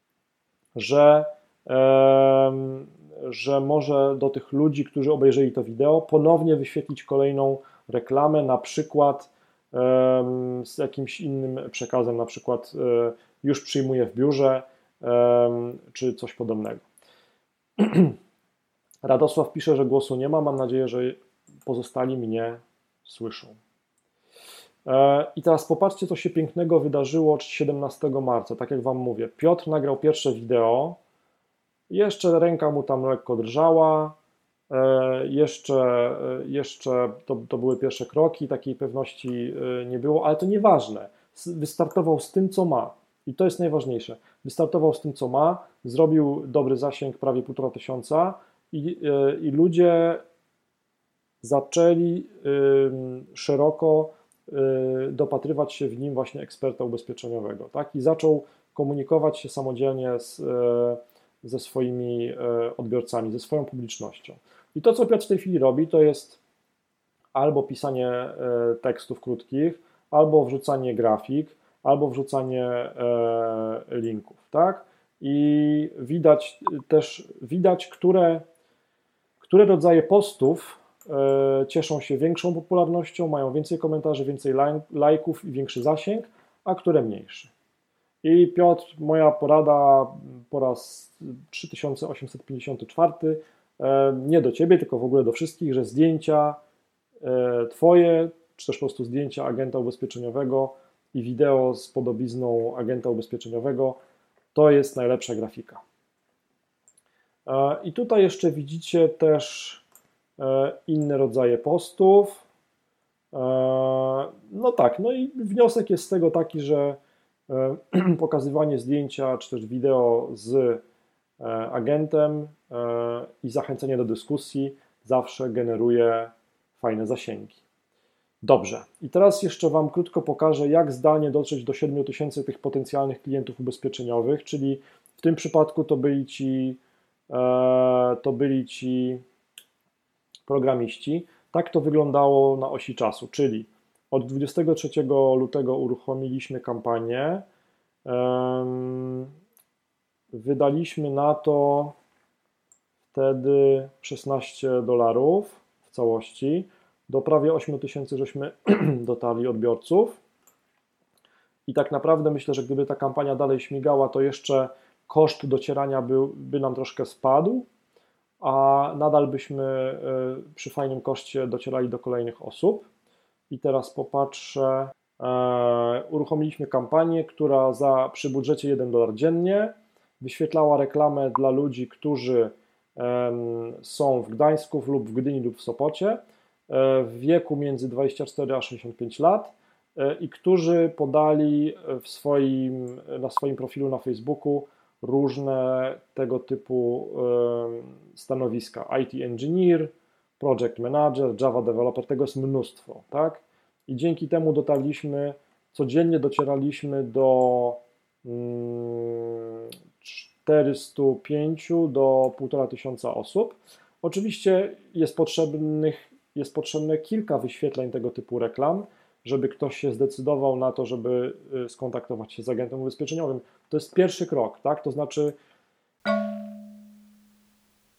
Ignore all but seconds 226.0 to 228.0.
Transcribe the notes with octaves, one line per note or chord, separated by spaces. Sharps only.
G#3 D5 E5 C#6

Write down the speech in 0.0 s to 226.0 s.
że, e, że może do tych ludzi, którzy obejrzeli to wideo, ponownie wyświetlić kolejną reklamę, na przykład z jakimś innym przekazem, na przykład e, już przyjmuję w biurze, czy coś podobnego. Radosław pisze, że głosu nie ma. Mam nadzieję, że pozostali mnie słyszą. E, I teraz popatrzcie, co się pięknego wydarzyło 17 marca. Tak jak Wam mówię, Piotr nagrał pierwsze wideo. Jeszcze ręka mu tam lekko drżała. E, jeszcze, e, jeszcze to, to były pierwsze kroki, takiej pewności nie było, ale to nieważne. wystartował z tym, co ma. I to jest najważniejsze. Wystartował z tym, co ma, zrobił dobry zasięg, prawie półtora tysiąca i, i ludzie zaczęli szeroko y, dopatrywać się w nim właśnie eksperta ubezpieczeniowego. Tak? I zaczął komunikować się samodzielnie z, e, ze swoimi e, odbiorcami, ze swoją publicznością. I to, co Piotr w tej chwili robi, to jest albo pisanie e, tekstów krótkich, albo wrzucanie grafik, albo wrzucanie linków, tak? I widać też, widać, które, które rodzaje postów cieszą się większą popularnością, mają więcej komentarzy, więcej lajków i większy zasięg, a które mniejszy. I Piotr, moja porada po raz 3854, e, nie do Ciebie, tylko w ogóle do wszystkich, że zdjęcia e, Twoje, czy też po prostu zdjęcia agenta ubezpieczeniowego i wideo z podobizną agenta ubezpieczeniowego to jest najlepsza grafika. E, I tutaj jeszcze widzicie też inne rodzaje postów. No tak, no i wniosek jest z tego taki, że pokazywanie zdjęcia czy też wideo z e, agentem e, i zachęcenie do dyskusji zawsze generuje fajne zasięgi. Dobrze, i teraz jeszcze Wam krótko pokażę, jak zdalnie dotrzeć do 7000 tych potencjalnych klientów ubezpieczeniowych, czyli w tym przypadku to byli ci, to byli ci programiści. Tak to wyglądało na osi czasu, czyli od 23 lutego uruchomiliśmy kampanię. Wydaliśmy na to wtedy 16 dolarów w całości. Do prawie 8 tysięcy żeśmy dotarli odbiorców. I tak naprawdę myślę, że gdyby ta kampania dalej śmigała, to jeszcze koszt docierania by, by nam troszkę spadł, a nadal byśmy e, przy fajnym koszcie docierali do kolejnych osób. I teraz popatrzę. E, uruchomiliśmy kampanię, która za, przy budżecie 1 dolar dziennie wyświetlała reklamę dla ludzi, którzy są w Gdańsku lub w Gdyni lub w Sopocie e, w wieku między 24 a 65 lat e, i którzy podali w swoim, na swoim profilu na Facebooku różne tego typu stanowiska. IT engineer, project manager, Java developer, tego jest mnóstwo, tak? I dzięki temu dotarliśmy, codziennie docieraliśmy do 405 mm, do 1,5 tysiąca osób. Oczywiście jest, potrzebnych, jest potrzebne kilka wyświetleń tego typu reklam, żeby ktoś się zdecydował na to, żeby y, skontaktować się z agentem ubezpieczeniowym. To jest pierwszy krok, tak? To znaczy,